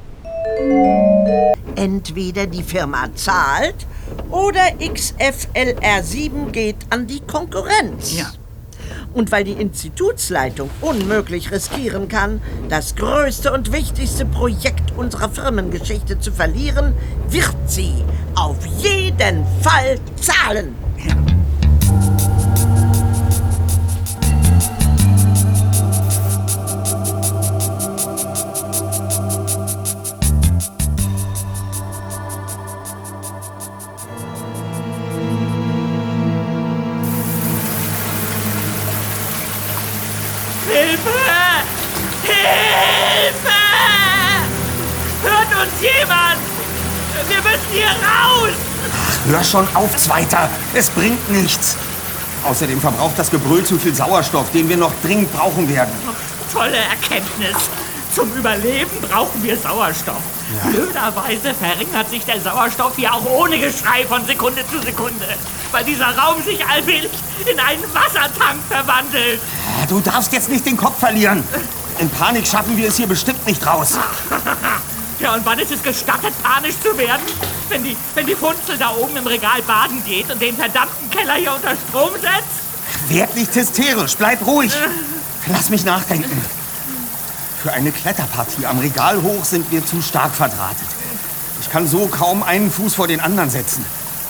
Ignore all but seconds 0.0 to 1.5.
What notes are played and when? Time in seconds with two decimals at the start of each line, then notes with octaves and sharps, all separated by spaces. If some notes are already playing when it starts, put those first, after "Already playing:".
0.25 E5
0.45 A4
0.57 C#4 C5
0.70 G3 F#5
0.84 G3 A3 C#5 D#5
1.26 A4 A#4 D#5 F#5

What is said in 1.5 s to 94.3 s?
Entweder die Firma zahlt oder XFLR7 geht an die Konkurrenz. Ja. Und weil die Institutsleitung unmöglich riskieren kann, das größte und wichtigste Projekt unserer Firmengeschichte zu verlieren, wird sie auf jeden Fall zahlen. Uns jemand! Wir müssen hier raus! Hör schon auf, Zweiter. Es bringt nichts. Außerdem verbraucht das Gebrüll zu viel Sauerstoff, den wir noch dringend brauchen werden. Tolle Erkenntnis. Zum Überleben brauchen wir Sauerstoff. Blöderweise verringert sich der Sauerstoff hier auch ohne Geschrei von Sekunde zu Sekunde, weil dieser Raum sich allmählich in einen Wassertank verwandelt. Ah, Du darfst jetzt nicht den Kopf verlieren. In Panik schaffen wir es hier bestimmt nicht raus. Ja, und wann ist es gestattet, panisch zu werden? Wenn die, wenn die Funzel da oben im Regal baden geht und den verdammten Keller hier unter Strom setzt? Werd nicht hysterisch, bleib ruhig. Lass mich nachdenken. Für eine Kletterpartie am Regal hoch sind wir zu stark verdrahtet. Ich kann so kaum einen Fuß vor den anderen setzen.